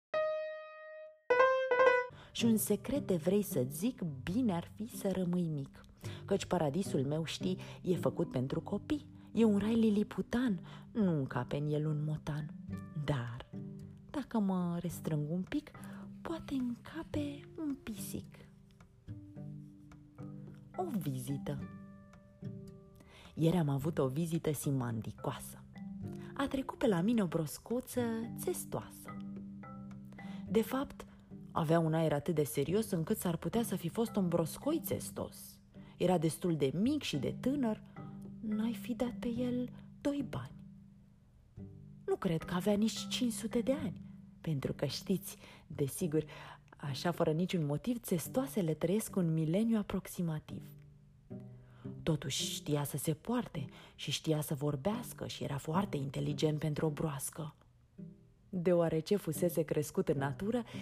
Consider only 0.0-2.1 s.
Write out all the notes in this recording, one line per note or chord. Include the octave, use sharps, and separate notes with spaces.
D#5
B4
C5
B4
C5
B4